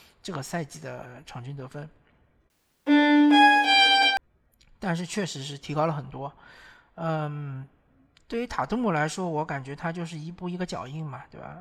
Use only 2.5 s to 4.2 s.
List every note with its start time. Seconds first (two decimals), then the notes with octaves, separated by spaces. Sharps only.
2.87 D4
3.32 G#5
3.65 G5